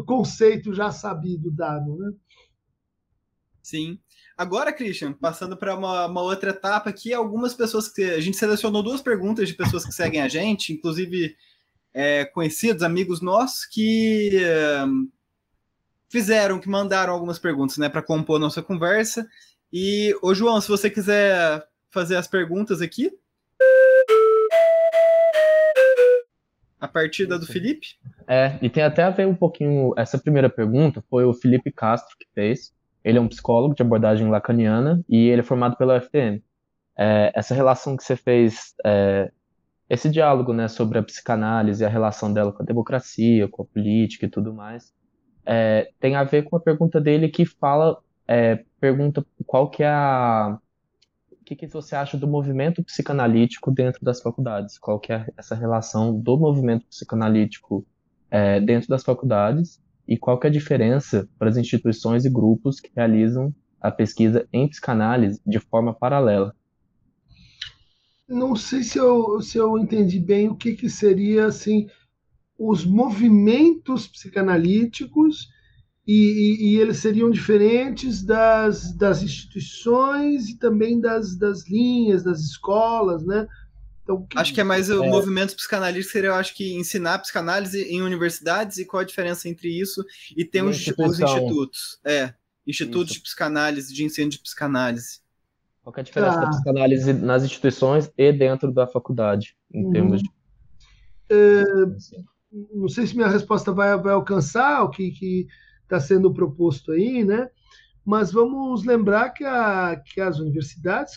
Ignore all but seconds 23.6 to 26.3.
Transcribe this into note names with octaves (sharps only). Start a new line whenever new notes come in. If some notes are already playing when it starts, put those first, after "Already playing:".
Already playing: C5
A4
E5
E5
D#5
C5
B4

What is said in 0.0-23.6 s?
conceito já sabido dado, né? Sim. Agora, Christian, passando para uma, uma, outra etapa aqui, algumas pessoas que. A gente selecionou duas perguntas de pessoas que seguem a gente, inclusive é, conhecidos, amigos nossos, que fizeram, que mandaram algumas perguntas, né, para compor nossa conversa. E, ô João, se você quiser fazer as perguntas aqui,